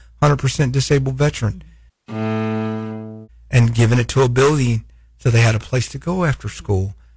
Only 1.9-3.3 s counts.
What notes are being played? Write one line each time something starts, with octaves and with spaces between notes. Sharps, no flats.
A2